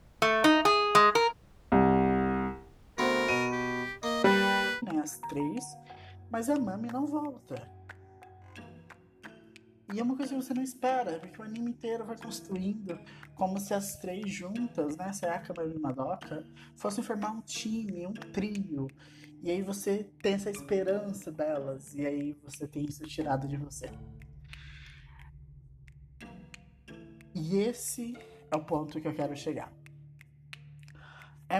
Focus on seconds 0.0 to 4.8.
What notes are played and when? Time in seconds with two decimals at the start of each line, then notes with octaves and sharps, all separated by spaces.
0.22 A3
0.44 D#4
0.65 G#4
0.95 G#3
1.15 A#4
1.72 C2
2.98 D2 B3 C4 A#4
3.29 B2 D#7
3.52 G4
4.03 A#3 D#5
4.24 G3 B4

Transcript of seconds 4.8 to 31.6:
né, as três, mas a Mami não volta. E é uma coisa que você não espera, porque o anime inteiro vai construindo como se as três juntas, né, Sayaka, Mami e Madoka, fossem formar um time, um trio. E aí você tem essa esperança delas, e aí você tem isso tirado de você. E esse é o ponto que eu quero chegar. É